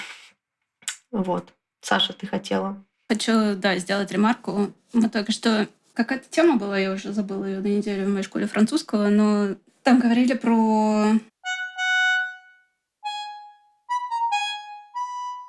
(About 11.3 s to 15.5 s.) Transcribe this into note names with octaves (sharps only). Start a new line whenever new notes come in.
F#5
F#5
G#5
B5
A#5
G#5
B5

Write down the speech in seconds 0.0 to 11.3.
Вот. Саша, ты хотела? Хочу, да, сделать ремарку. Мы только что Какая-то тема была, я уже забыла ее на неделю в моей школе французского, но там говорили про